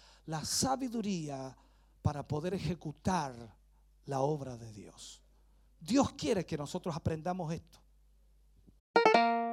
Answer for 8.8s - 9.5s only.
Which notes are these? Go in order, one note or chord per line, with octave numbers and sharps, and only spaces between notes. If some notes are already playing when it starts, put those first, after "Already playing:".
A#4
A4
A#3 A#4